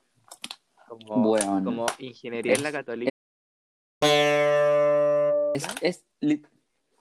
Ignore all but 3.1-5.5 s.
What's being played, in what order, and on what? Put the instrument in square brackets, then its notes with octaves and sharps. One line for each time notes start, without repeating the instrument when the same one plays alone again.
[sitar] D3